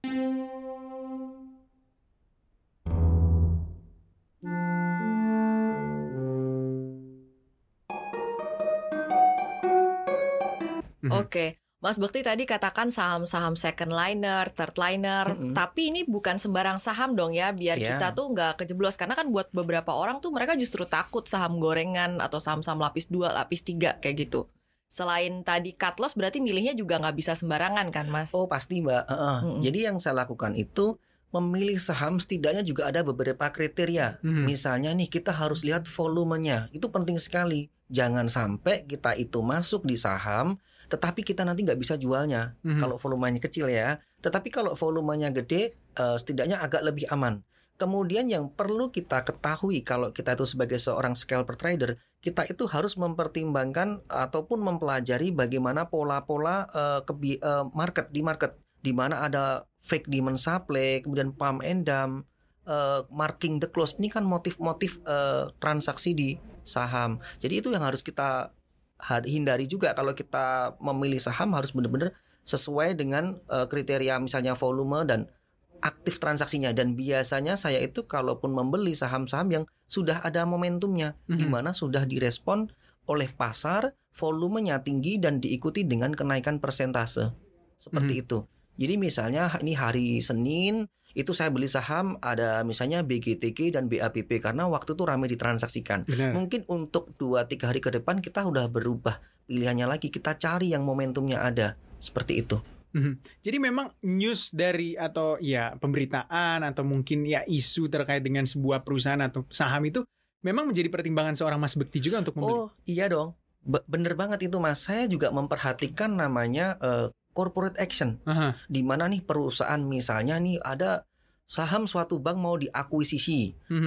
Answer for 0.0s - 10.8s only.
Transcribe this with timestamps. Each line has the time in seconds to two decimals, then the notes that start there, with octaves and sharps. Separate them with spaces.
0.04 C4
2.86 F#1 E2
4.43 F3 D4
4.99 A3
5.71 D2
6.08 C3
7.90 G#5
8.13 A#4
8.39 D#5
8.60 D#5
8.92 D#4
9.10 F#5
9.38 G5
9.63 F#4
10.07 C#5
10.41 G5
10.60 E4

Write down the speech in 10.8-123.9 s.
Mhm. Oke, Mas Bekti tadi katakan saham-saham second liner, third liner, Mm-mm. tapi ini bukan sembarang saham dong ya, biar Iya. kita tuh nggak kejeblos. Karena kan buat beberapa orang tuh mereka justru takut saham gorengan atau saham-saham lapis 2, lapis 3 kayak gitu. Selain tadi cut loss berarti milihnya juga nggak bisa sembarangan kan Mas? Oh pasti mbak. Heeh. Mm-mm. Jadi yang saya lakukan itu memilih saham setidaknya juga ada beberapa kriteria. Mhm. Misalnya nih kita harus lihat volumenya, itu penting sekali. Jangan sampai kita itu masuk di saham, tetapi kita nanti nggak bisa jualnya. Mhm. Kalau volumenya kecil ya. Tetapi kalau volumenya gede, eh, setidaknya agak lebih aman. Kemudian yang perlu kita ketahui kalau kita itu sebagai seorang scalper trader, kita itu harus mempertimbangkan ataupun mempelajari bagaimana pola-pola eh, kebi- eh, market di market, di mana ada fake demand supply, kemudian pump and dump, eh, marking the close. Ini kan motif-motif eh, transaksi di saham. Jadi itu yang harus kita hindari juga kalau kita memilih saham harus benar-benar sesuai dengan eh, kriteria misalnya volume dan aktif transaksinya dan biasanya saya itu kalaupun membeli saham-saham yang sudah ada momentumnya di Mhm. mana sudah direspon oleh pasar, volumenya tinggi dan diikuti dengan kenaikan persentase. Seperti Mhm. itu. Jadi misalnya ini hari Senin itu saya beli saham ada misalnya BGTG dan BAPP karena waktu itu ramai ditransaksikan. Benar. Mungkin untuk 2-3 hari ke depan kita udah berubah pilihannya lagi. Kita cari yang momentumnya ada. Seperti itu. Mhm. Jadi memang news dari atau ya pemberitaan atau mungkin ya isu terkait dengan sebuah perusahaan atau saham itu memang menjadi pertimbangan seorang Mas Bekti juga untuk membeli. Oh iya dong. Be- bener banget itu mas. Saya juga memperhatikan namanya eh, corporate action. Aha. Di mana nih perusahaan misalnya nih ada saham suatu bank mau diakuisisi Mhm.